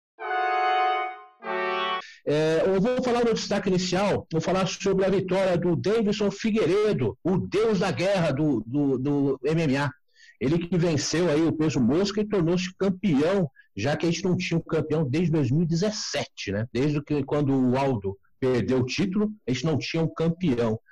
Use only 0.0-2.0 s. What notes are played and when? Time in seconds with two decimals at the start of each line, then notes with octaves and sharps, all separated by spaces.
0.21 F4 F#4 G#4 A4 D#5 F#5
1.43 F#3 A3 F#4 G4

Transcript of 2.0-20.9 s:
É, eu vou falar no destaque inicial, vou falar sobre a vitória do Davidson Figueiredo, o deus da guerra do, do, do MMA. Ele que venceu aí o peso mosca e tornou-se campeão, já que a gente não tinha um campeão desde 2017, né? Desde que quando o Aldo perdeu o título, a gente não tinha um campeão.